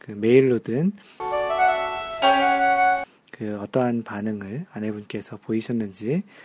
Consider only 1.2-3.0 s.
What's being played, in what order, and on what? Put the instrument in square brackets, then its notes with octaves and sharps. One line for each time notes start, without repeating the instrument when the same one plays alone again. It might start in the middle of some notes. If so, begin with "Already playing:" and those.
Already playing: [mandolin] C#4 F#4 A4
[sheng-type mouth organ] D5
E5
F#5
E5
[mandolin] C#4 G4 C#5
[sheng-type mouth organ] F#5
F#5
F#5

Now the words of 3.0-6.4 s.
그 어떠한 반응을 아내분께서 보이셨는지